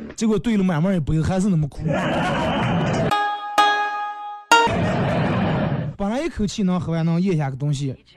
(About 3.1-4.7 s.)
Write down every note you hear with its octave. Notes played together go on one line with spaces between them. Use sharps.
G#4
G#4
A#4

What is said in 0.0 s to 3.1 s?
结果兑了满满一杯还是那么苦。